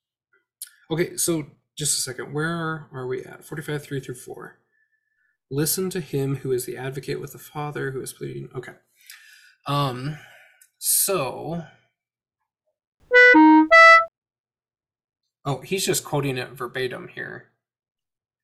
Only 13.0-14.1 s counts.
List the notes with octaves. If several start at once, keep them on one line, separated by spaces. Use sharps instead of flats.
B4
D#4
E5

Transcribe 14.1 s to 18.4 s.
oh he's just quoting it verbatim here